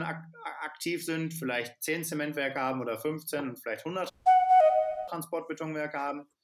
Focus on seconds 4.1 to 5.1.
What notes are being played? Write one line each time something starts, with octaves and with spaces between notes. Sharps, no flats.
F#5
F#5
D#5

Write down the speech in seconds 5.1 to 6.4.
Transportbetonwerke haben.